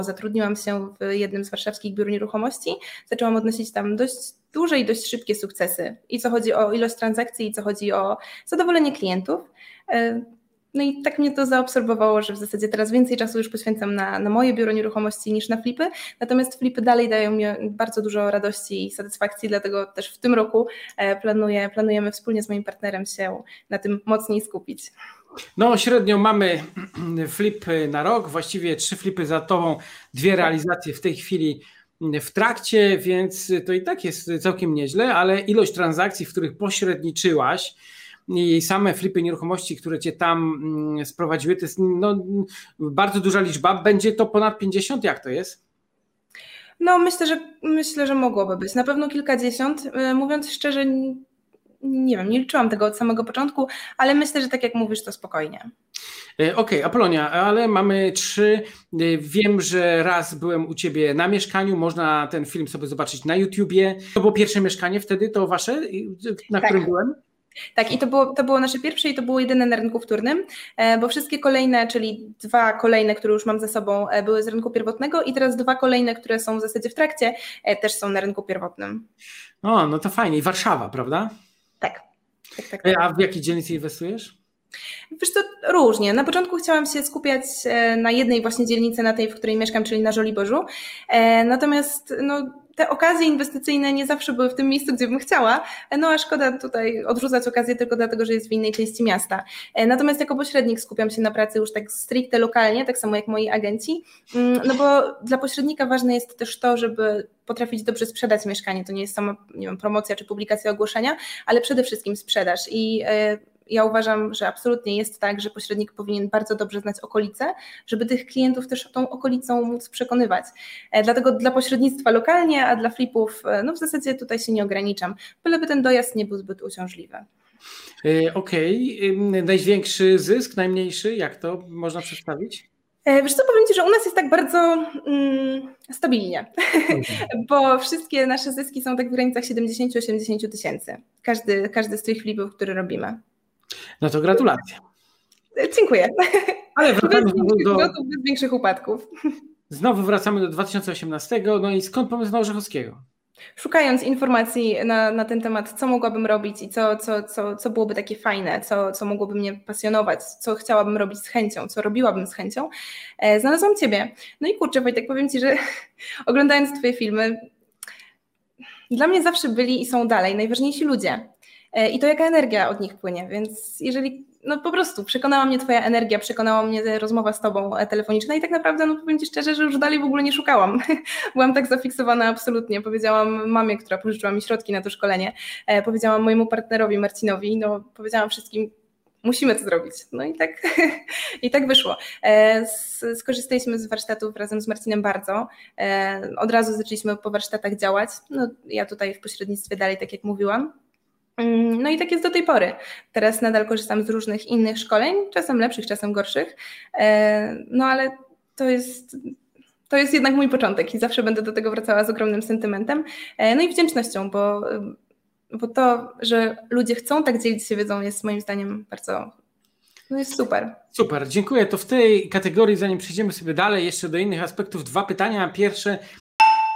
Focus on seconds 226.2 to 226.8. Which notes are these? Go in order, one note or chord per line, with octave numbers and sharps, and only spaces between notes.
A5